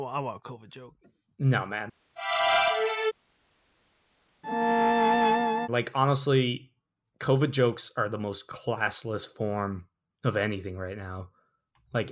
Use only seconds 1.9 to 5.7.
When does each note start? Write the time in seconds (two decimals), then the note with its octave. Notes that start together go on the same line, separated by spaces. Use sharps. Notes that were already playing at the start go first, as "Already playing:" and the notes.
2.15 E5 F5 G5 B5 D6
2.68 A4
4.49 A#3 A5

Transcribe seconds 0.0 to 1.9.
wa- I want a COVID joke. No, man.